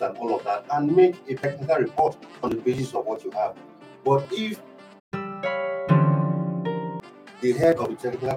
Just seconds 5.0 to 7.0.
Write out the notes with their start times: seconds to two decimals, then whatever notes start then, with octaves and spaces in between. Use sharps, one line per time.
5.13 G3 E6
5.43 C#5 F5 B5
5.88 D3 E3 F3 G3 C4 C#4
6.65 A#4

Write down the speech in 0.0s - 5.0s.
and all of that, and make a technical report on the basis of what you have. But if